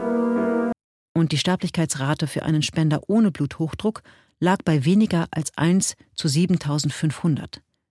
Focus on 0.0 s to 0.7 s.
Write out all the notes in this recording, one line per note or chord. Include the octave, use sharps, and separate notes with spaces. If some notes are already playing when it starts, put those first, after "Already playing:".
Already playing: G3 A#3 B3 E4
G3 B3 E4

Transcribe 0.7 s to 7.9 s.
Und die Sterblichkeitsrate für einen Spender ohne Bluthochdruck lag bei weniger als 1 zu 7500.